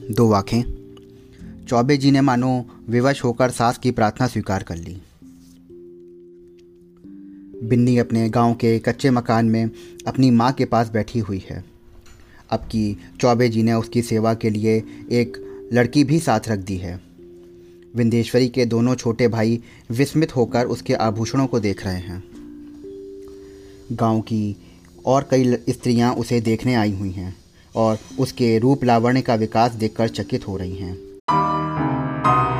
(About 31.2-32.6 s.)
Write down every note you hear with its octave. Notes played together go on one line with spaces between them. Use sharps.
D#2 D#3 G3 B5 D6
D2 C3 D#3
C2 B2 B3 C6 D#6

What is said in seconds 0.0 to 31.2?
दो आँखें। चौबे जी ने मानो विवश होकर सास की प्रार्थना स्वीकार कर ली। बिन्नी अपने गाँव के कच्चे मकान में अपनी माँ के पास बैठी हुई है। अब की चौबे जी ने उसकी सेवा के लिए एक लड़की भी साथ रख दी है। विंदेश्वरी के दोनों छोटे भाई विस्मित होकर उसके आभूषणों को देख रहे हैं। गाँव की और कई स्त्रियाँ उसे देखने आई हुई हैं और उसके रूप लावण्य का विकास देखकर चकित हो रही हैं।